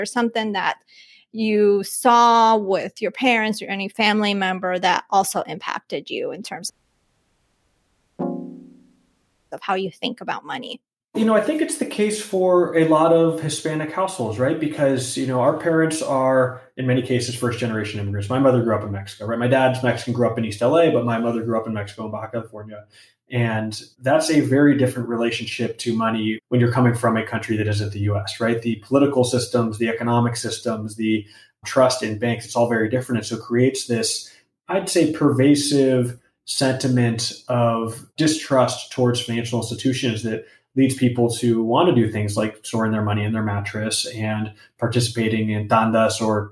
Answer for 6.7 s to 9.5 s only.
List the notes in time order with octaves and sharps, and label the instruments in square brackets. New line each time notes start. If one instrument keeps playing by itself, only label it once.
[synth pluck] F3 G3 B3 C#4 F4